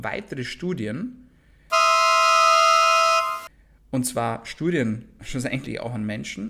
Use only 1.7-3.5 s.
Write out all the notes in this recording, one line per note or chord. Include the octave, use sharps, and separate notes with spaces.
E5 C6 D#6 F6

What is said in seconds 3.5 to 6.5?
und zwar Studien schlussendlich auch an Menschen